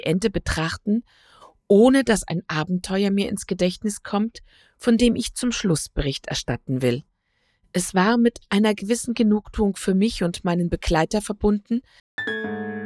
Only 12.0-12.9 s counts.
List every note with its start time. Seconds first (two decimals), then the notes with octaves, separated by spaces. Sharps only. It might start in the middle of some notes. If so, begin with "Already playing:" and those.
12.18 A6
12.27 A3 G#6
12.44 G#2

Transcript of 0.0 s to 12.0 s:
Ente betrachten, ohne dass ein Abenteuer mir ins Gedächtnis kommt, von dem ich zum Schluss Bericht erstatten will. Es war mit einer gewissen Genugtuung für mich und meinen Begleiter verbunden,